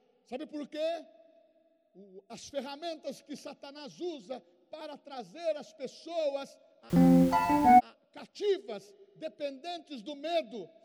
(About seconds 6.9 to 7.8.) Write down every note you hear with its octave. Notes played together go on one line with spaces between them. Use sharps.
F3 C4
F5 A5 B5
D4
A#3 B3 F#5